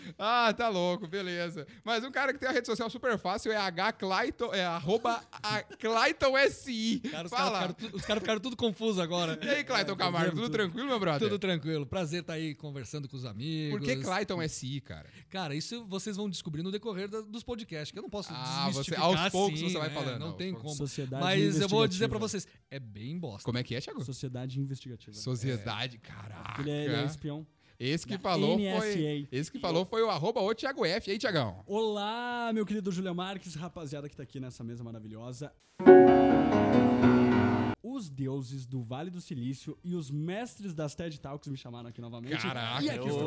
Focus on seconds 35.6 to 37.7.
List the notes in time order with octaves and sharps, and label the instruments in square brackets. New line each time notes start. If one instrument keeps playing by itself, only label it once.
[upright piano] F#3
[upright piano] D#2 D#3 [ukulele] C#4 F#4 C#5
[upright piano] B2
C#2 C#3
D#2 D#3
G#2 G#3
B2 B3
B1 B2
G#2